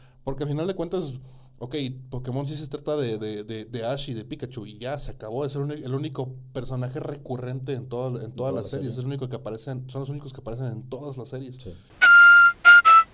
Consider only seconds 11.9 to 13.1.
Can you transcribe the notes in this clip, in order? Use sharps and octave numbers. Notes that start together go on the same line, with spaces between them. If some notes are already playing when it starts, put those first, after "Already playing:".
F#6
F6
F6
E6